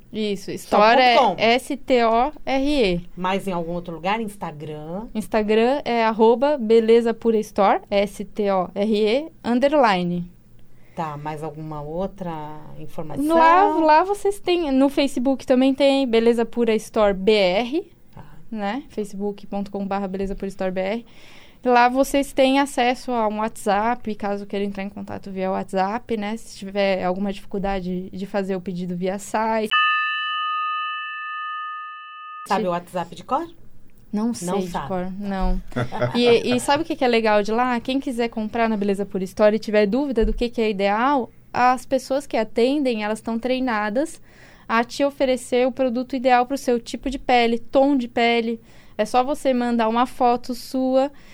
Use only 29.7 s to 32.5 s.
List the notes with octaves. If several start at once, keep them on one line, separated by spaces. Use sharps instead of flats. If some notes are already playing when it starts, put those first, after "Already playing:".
D#6 A6 E7 F#7